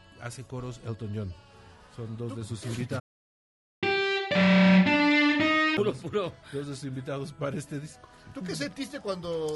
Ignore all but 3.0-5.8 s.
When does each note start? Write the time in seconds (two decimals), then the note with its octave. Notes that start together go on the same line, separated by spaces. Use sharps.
3.83 G4
4.32 F#3 D5
4.86 D4
5.40 D#4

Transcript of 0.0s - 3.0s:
hace coros Elton John. Son dos de sus invitados.